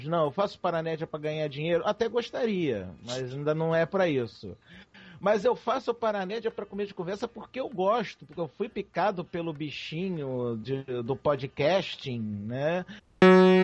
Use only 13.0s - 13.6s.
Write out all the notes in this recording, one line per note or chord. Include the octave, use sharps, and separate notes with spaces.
F#3